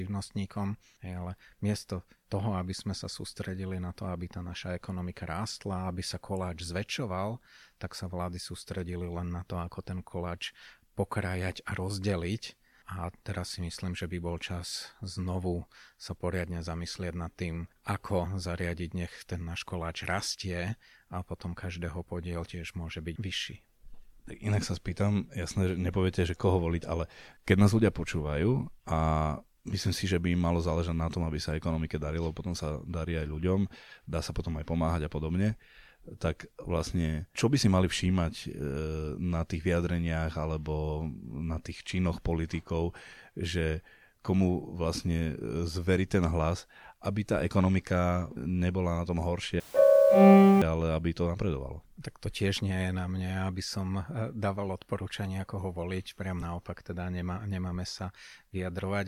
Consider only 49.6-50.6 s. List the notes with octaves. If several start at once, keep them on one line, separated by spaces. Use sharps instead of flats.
C5 C#5 D#5
G3